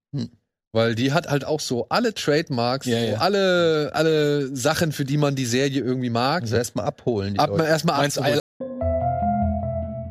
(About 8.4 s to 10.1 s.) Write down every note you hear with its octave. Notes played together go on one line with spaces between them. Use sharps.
B3 C5
E2 E5
B2 F5
G#3 F5
E2 E5
B2 E5
A3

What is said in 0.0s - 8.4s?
Hm. Weil die hat halt auch so alle Trademarks, Ja, so ja. alle, alle Sachen, für die man die Serie irgendwie mag. Also erstmal abholen. Ab, erstmal Meinst abholen.